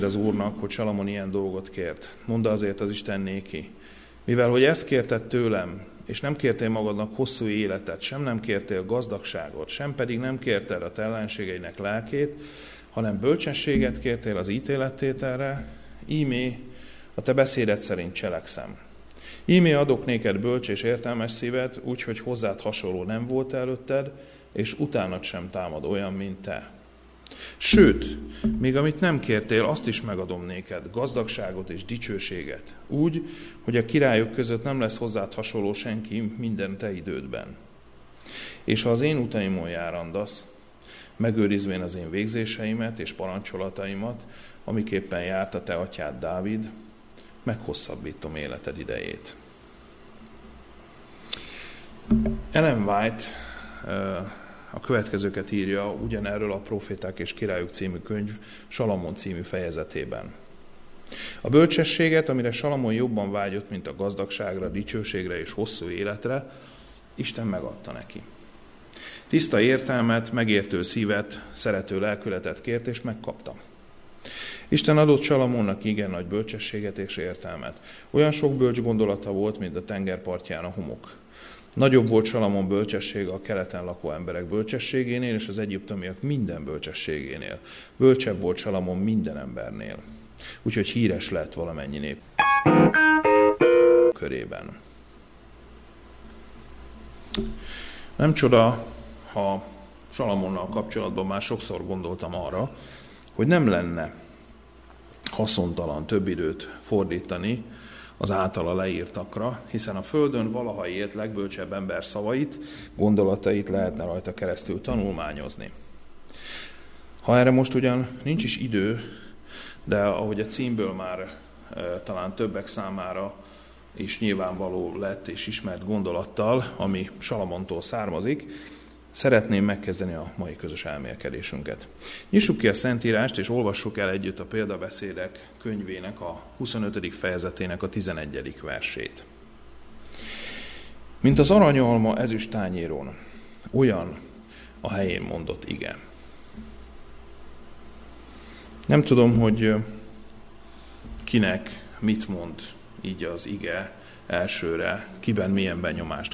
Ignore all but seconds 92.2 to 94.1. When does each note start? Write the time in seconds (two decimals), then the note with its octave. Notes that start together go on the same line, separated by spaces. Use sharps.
92.39 G#5 C#6
92.66 D#3 F3 G#3 B3 D#4
92.94 D#4 G6
93.25 D#4 G#4 C5 A#5
93.61 F4 A#4 B4 D#5